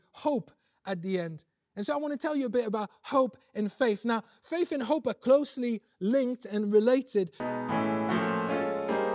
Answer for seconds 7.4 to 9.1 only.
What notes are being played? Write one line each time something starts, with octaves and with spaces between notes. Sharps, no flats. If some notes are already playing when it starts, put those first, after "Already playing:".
Already playing: B2 G#3 B3 D#4
A2 E3 G#3 C#4
A#2 F3 A3 C#4 F#4
G#3 C#4 F4 A4
G3 A#3 D#4 G#4 C5